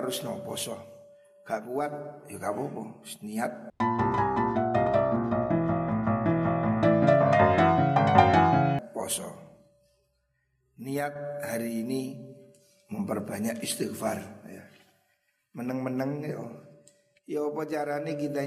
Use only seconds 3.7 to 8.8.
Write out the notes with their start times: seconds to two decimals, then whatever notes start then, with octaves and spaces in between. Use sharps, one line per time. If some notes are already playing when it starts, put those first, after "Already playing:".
3.80 A#2 A5 B5
3.98 C2 A5 B5
4.14 B5
4.18 C2 G#5 A#5
4.36 A#2 A5 B5
4.55 A#2 E5 F#5
4.74 C2 D#5 F5
4.86 D#5
4.93 C2 D5 E5
5.12 A#2
5.31 B1 D#5
5.50 E3
5.69 B1
5.88 A2
6.07 B1
6.26 E3
6.45 B1
6.63 A2
6.83 E3 D5 E5
7.02 C#3
7.07 D5 E5
7.21 G#1
7.33 D#5 F5
7.39 F#2
7.58 E3 E5 F#5
7.78 C#3
7.96 G#1 G5
8.07 F#5
8.15 F#2 F5 G5
8.33 E3 F#5 G#5
8.53 C#3